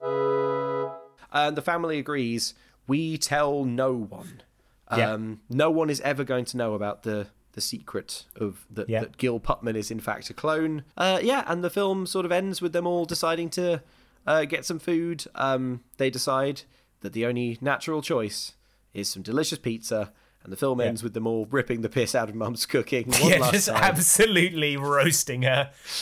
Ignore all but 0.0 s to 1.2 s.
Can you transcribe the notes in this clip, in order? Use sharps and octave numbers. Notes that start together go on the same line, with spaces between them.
C#3 G#4 B4 E5